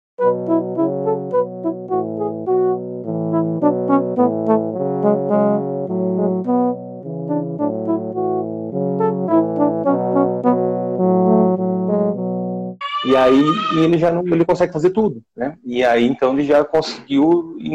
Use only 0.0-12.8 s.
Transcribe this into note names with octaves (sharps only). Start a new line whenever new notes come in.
B2 F#3 B4
E4
C#3 F#3 E4
A4
B2 F#3 B4
E4
A2 E3 F#4
G#4
B2 F#3 F#4
A2 E3
E4
B2 F#3 D4
C#4
A2 E3 B3
A3
C#3 F#3
G#3
C#3 F#3 G#3
A2 F#3
G#3
B2 F#3 B3
C#3 E3
D4
A2 F#3 D4
E4
A2 E3 F#4
C#3 F#3
A4
A2 E3 E4
D4
B2 F#3 C#4
C#4
B2 F#3 B3
A2 F#3
A3
A2 F#3
G#3
B2 F#3